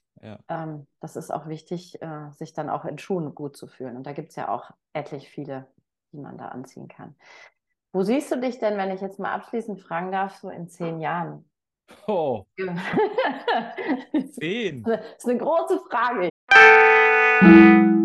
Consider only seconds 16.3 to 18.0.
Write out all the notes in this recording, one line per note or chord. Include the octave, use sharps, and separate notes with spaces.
B3 A4 G5
F#3 G#3 E4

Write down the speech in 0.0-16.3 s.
Ja. ähm, das ist auch wichtig, äh, sich dann auch in Schuhen gut zu fühlen. Und da gibt's ja auch etlich viele, die man da anziehen kann. Wo siehst du dich denn, wenn ich jetzt mal abschließend fragen darf, so in zehn Jahren? Oh, das zehn. ist eine große Frage.